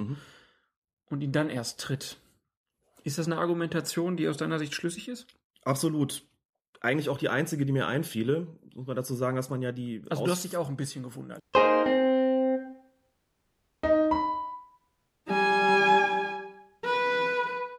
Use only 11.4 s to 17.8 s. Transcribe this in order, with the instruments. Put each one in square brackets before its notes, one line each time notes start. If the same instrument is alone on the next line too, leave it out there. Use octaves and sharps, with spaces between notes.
[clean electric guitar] A#3 D#4 G#4 C5
C4
[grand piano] D#4
B5
[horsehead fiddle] G3 G#5
B4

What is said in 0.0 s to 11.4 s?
Mhm. und ihn dann erst tritt. Ist das eine Argumentation, die aus deiner Sicht schlüssig ist? Absolut. Eigentlich auch die einzige, die mir einfiele. Muss man dazu sagen, dass man ja die. Also du hast dich auch ein bisschen gewundert.